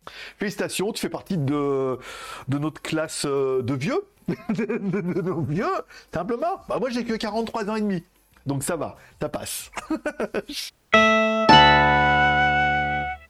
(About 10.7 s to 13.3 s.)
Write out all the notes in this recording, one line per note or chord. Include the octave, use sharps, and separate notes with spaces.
A3 E5
D2 F#5 A5 B5